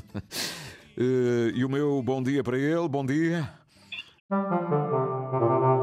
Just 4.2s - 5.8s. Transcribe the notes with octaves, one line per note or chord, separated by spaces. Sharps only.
G3
F3
D3
C3
C3
A#2
C3
C3